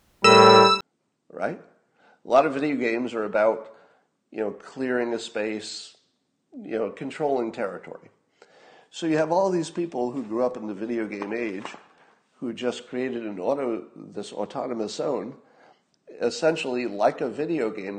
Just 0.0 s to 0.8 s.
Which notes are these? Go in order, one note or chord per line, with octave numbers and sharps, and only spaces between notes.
A2 G3 A4 A#4 E6